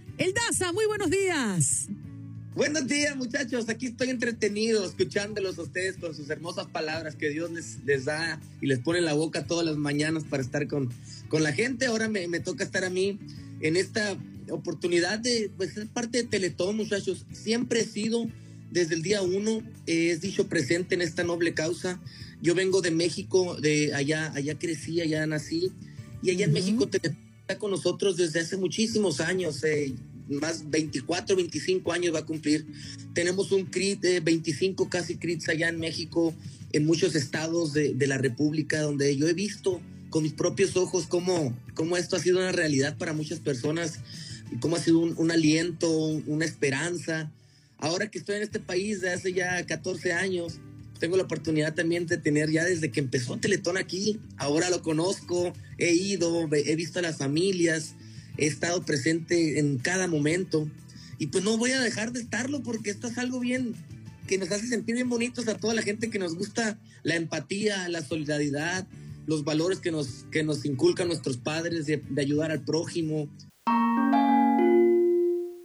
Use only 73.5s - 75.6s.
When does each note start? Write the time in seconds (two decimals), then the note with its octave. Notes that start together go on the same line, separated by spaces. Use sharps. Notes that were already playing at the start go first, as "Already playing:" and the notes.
73.67 A#3 A#5 C#6
73.97 C#4
74.13 F5 G#5
74.28 A#3
74.59 F4